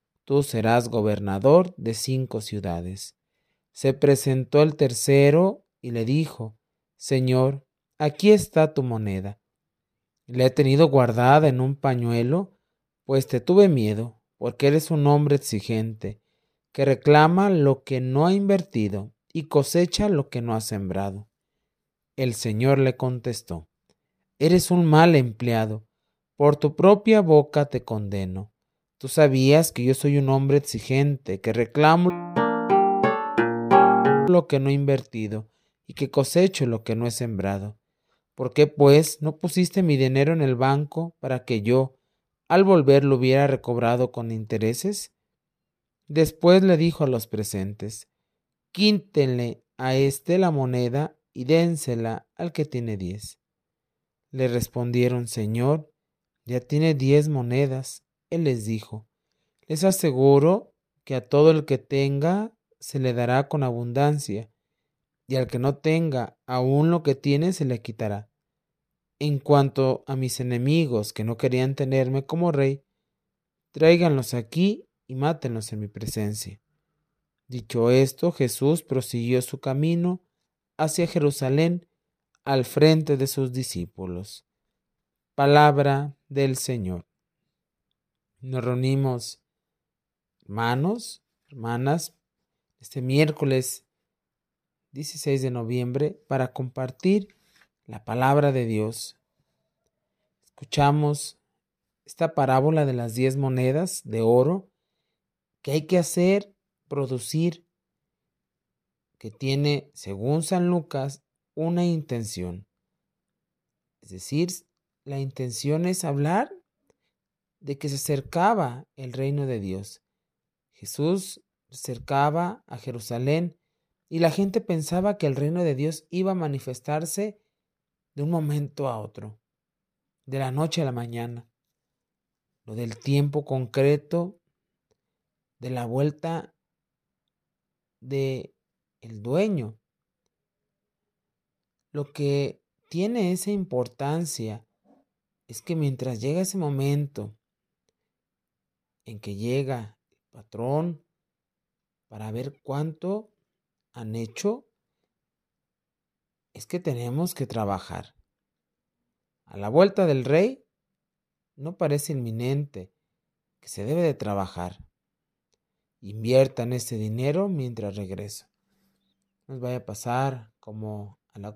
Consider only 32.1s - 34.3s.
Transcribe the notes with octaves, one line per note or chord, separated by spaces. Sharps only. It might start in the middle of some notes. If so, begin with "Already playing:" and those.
Already playing: F3 D4
A#3 D4
G3
D4 A4 C#5
A#2
G3 A#3 C#4
C#3